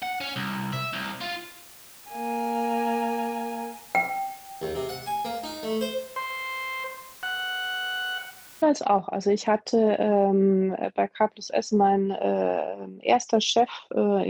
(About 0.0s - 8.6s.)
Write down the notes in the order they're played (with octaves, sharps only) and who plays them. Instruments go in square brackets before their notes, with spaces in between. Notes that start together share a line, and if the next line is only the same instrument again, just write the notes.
[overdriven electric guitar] F#5
C#4
C2
E5
C2
F4
[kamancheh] A#3 G#5
[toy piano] G5
[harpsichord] D#2
C3
F#5
G#5
A#3
D#4
A3
C5
[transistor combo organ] C5
F#5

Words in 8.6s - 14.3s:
als auch. Also ich hatte ähm, bei K plus S mein äh, erster Chef äh,